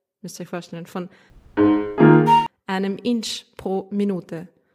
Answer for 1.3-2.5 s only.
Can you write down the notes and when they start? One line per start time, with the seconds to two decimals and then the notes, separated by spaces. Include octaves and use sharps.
1.57 G#2
1.98 D#3 A#3 F4 G#4
2.27 A#5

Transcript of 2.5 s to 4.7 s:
einem Inch pro Minute.